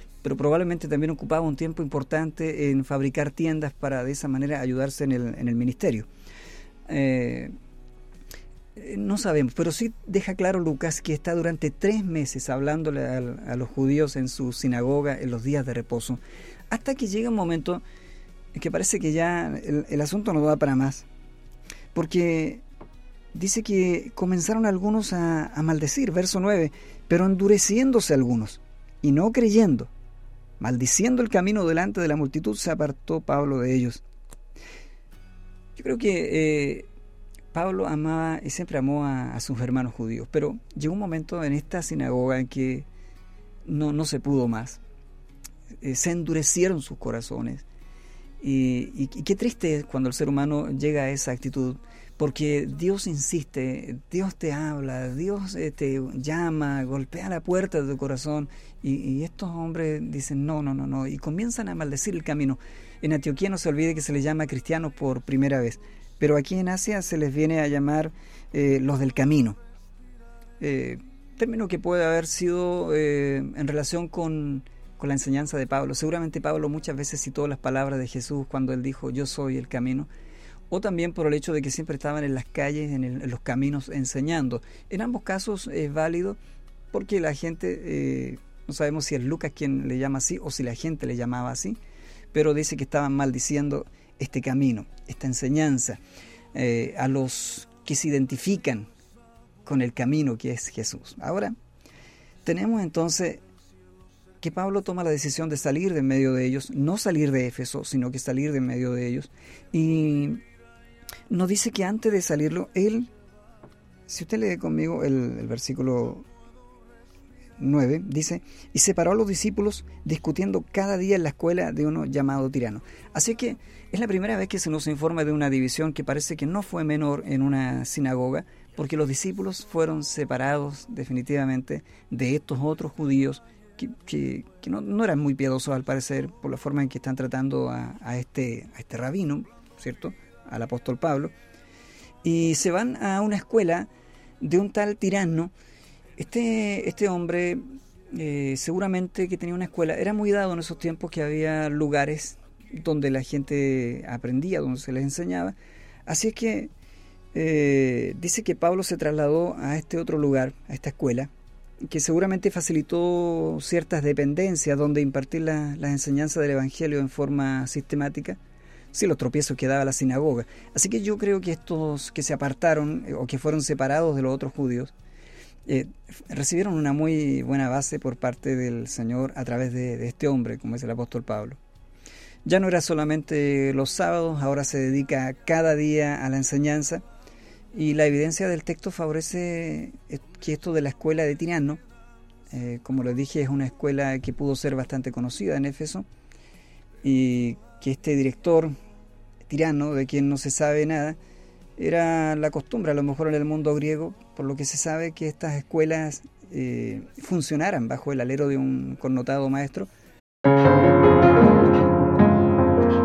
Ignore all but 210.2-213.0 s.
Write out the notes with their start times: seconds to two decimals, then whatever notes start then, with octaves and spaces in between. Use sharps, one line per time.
210.44 C#3 C#5
210.64 G1 C5
210.83 F3 C#5
211.03 F2 G#4
211.22 C#3 F4
211.36 A#3
211.41 G1 G#3
211.62 F3
211.80 F2
212.00 C#3
212.19 G1 G#3
212.39 F3
212.58 F2
212.78 A#3